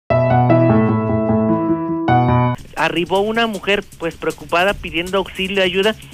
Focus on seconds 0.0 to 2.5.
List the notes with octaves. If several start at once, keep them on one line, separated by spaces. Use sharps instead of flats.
B2 E5
B2 F#5
E3 E5
A2
A2
A2
A2
E3
E3
E3
B2 F#5
B2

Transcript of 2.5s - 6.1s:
arribó una mujer pues preocupada pidiendo auxilio, ayuda,